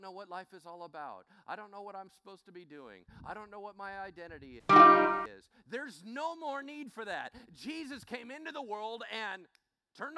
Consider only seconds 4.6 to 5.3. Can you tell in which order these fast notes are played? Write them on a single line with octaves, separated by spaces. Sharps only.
G3 D#4 F#4 F4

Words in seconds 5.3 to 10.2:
is. There's no more need for that. Jesus came into the world and turned